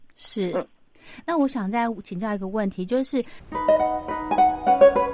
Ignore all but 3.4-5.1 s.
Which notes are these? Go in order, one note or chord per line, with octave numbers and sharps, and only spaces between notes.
D#4 B4
D#5
F#5
D#4 B4
G#5
F#5
C#4 B4 F#5
C#5
B4